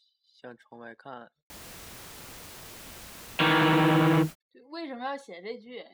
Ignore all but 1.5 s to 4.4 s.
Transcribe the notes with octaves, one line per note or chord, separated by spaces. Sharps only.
D#3 E3